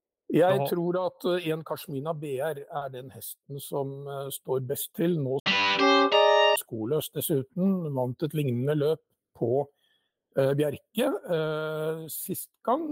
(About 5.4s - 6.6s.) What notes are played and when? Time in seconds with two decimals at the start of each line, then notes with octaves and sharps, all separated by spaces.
5.47 G3 B4
5.79 C#4 G4 C5
6.12 G#4 D5 D#5 A#5